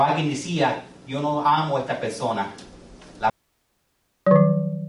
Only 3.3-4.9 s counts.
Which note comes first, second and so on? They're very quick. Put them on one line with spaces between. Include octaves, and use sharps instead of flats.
F#3 D#3 F3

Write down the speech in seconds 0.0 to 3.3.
alguien decía, yo no amo a esta persona, la